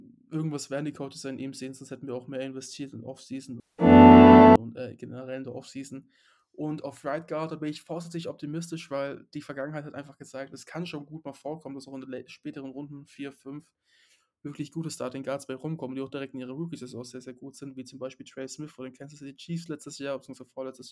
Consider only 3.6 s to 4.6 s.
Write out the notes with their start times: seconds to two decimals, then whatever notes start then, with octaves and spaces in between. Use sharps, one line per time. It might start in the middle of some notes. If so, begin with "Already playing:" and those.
3.82 F#2 E3 A3 B3 D4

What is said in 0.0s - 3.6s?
irgendwas werden die Coaches an ihm sehen, sonst hätten wir auch mehr investiert in Offseason